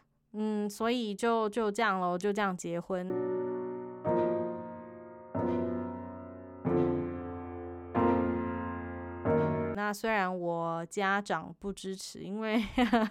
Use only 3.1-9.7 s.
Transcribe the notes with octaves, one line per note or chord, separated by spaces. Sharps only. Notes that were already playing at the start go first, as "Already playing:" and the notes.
Already playing: B2 F#3 D4 F#4
F3 A#3 D#4 F#4
F#2 F3 B3
F2 D3 F3
F2 F3 A#3 F4
F#2 D#3 A#3